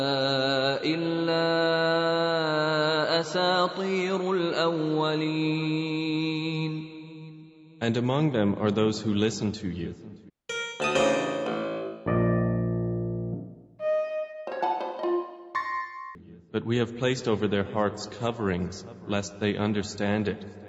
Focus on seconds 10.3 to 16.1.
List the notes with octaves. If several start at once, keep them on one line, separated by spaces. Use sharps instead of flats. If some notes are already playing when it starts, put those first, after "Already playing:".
A#4
D2 A5 D#6
A1 C#3 D4 C5 A#5
A1
A#1 D5 D#5
D#5
C5 C#5
B4 F#5 A5
B4 C5
F4 D#5
C6 C#6 A6 A#6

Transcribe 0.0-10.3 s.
الا اساطير الاولين And among them are those who listen to you.